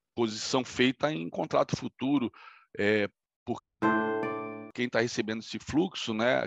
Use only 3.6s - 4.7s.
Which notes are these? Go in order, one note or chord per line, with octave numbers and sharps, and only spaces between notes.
A2 A3 D4 C5
D5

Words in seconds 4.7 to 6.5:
quem está recebendo esse fluxo, né?